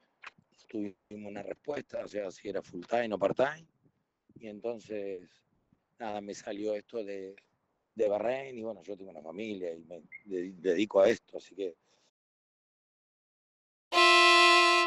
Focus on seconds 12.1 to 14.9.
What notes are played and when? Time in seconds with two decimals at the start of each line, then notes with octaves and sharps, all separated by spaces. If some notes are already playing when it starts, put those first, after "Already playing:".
13.94 F4 E5